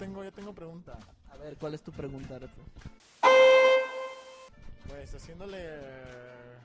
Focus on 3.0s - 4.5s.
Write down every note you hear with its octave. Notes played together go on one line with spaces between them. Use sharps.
C5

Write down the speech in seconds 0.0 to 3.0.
tengo, ya tengo pregunta. A ver, ¿cuál es tu pregunta, Reto?